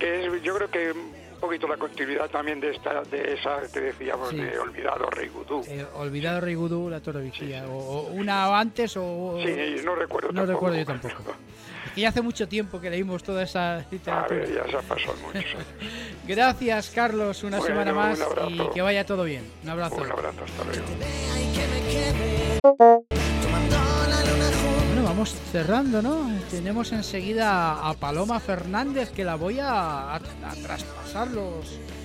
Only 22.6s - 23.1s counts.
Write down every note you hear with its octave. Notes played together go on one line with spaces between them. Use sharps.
C#4
A#3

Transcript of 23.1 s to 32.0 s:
Bueno, vamos cerrando, ¿no? Tenemos enseguida a Paloma Fernández que la voy a, traspasar los,